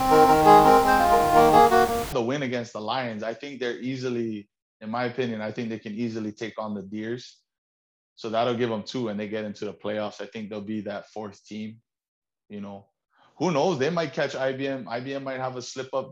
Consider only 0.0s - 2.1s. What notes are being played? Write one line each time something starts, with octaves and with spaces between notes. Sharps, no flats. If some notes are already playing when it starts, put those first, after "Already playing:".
Already playing: C4
D#3 A#4
D#3 A#4
G#3 G#4
C4 A#4
G#3
C5
F4
A#4
D#3
A#3 A#4
A#3 G#4
A#3 F#4
A#3